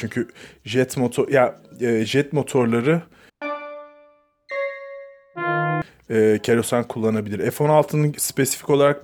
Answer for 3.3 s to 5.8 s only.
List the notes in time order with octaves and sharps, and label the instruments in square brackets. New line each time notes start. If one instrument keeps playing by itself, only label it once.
[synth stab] D4 D6
C#5 A#6 C7
[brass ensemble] D#3 E3 [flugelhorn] F4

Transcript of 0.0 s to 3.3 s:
Çünkü jet motor ya e, jet motorları